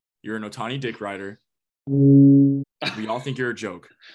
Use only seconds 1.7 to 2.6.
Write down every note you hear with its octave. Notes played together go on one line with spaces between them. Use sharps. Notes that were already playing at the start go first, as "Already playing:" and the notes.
C#3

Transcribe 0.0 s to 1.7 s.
You're an Ohtani dick rider.